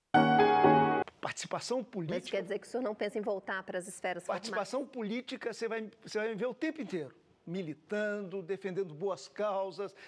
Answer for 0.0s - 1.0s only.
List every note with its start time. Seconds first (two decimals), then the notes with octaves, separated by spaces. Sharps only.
0.14 D#3 A#3 C#4 F#5 F#6
0.38 G#4 G#5
0.64 D#3 A#3 C#4 F#4 F#5